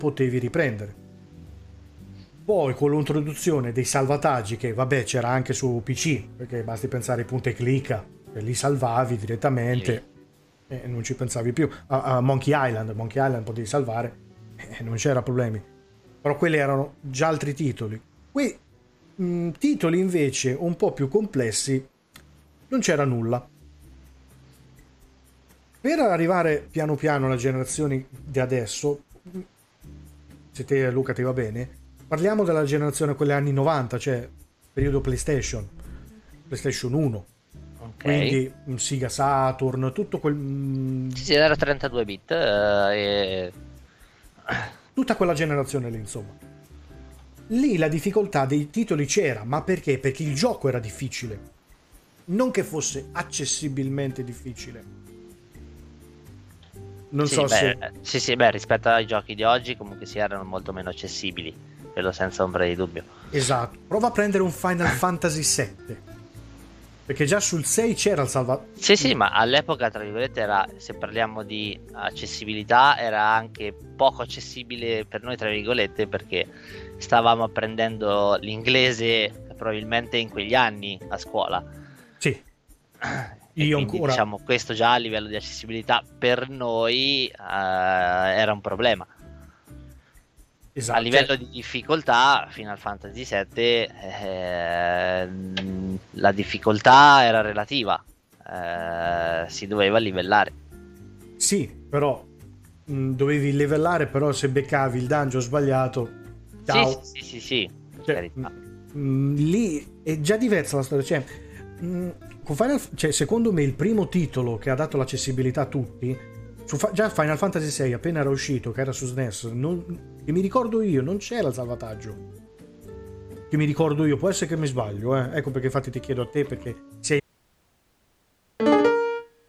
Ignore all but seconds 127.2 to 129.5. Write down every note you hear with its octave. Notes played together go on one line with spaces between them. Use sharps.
A3
D4
G#4
D4
A#4